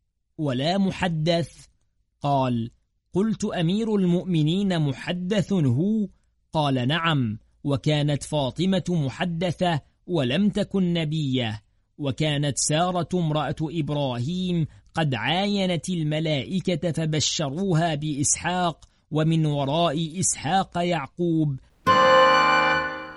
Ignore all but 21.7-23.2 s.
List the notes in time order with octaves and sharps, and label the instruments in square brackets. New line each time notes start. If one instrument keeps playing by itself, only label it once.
[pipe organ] D#2 D5 [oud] C4 [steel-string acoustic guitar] C5 [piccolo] F#6